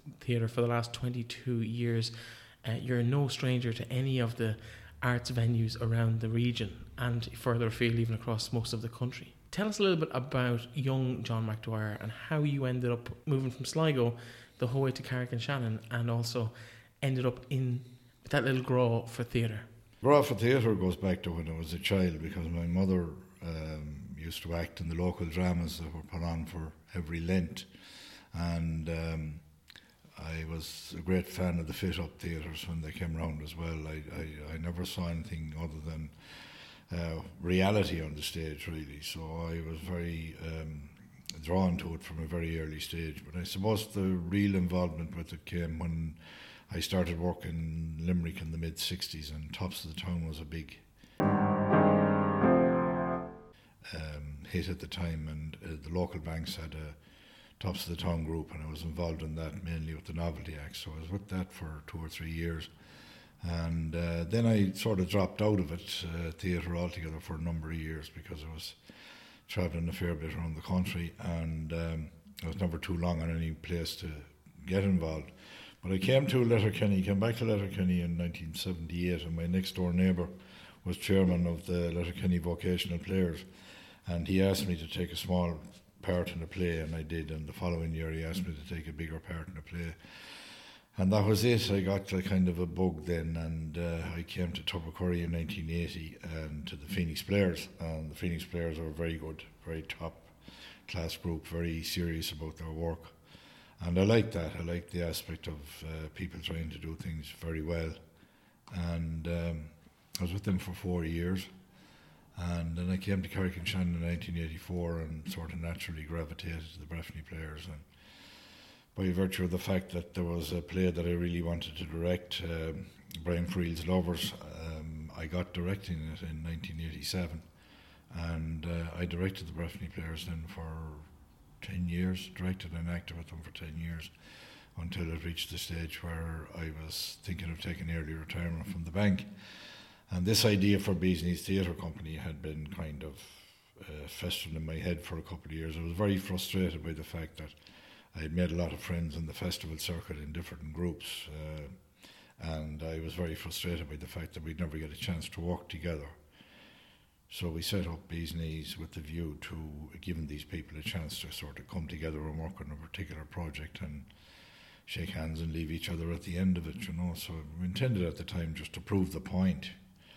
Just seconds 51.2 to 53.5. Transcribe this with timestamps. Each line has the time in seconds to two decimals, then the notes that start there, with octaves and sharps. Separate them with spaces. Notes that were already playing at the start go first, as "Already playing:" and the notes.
Already playing: G#1 G2 D#3 G3
51.70 G2 D#3 G#3 C4 G4
52.41 D2 C3 F3 C4